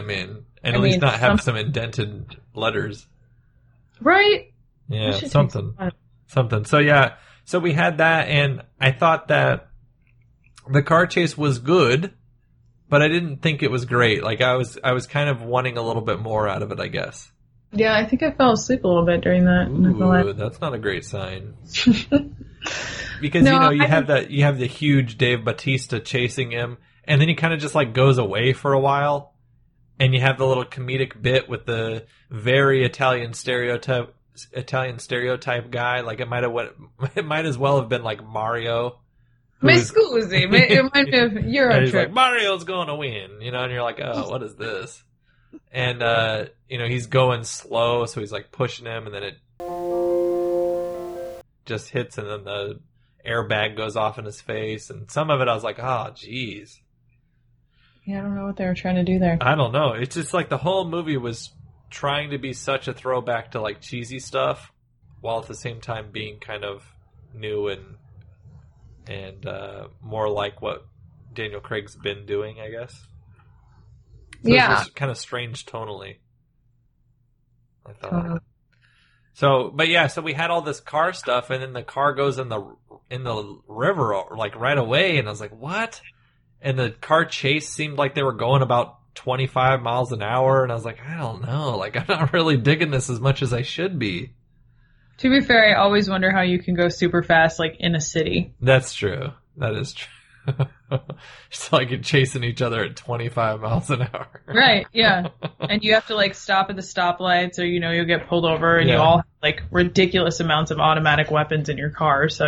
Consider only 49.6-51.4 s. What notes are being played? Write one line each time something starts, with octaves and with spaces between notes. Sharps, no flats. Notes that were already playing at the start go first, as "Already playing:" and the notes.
Already playing: F4 C5
F3
A#3
C5
F4
F3
F4
E5
C5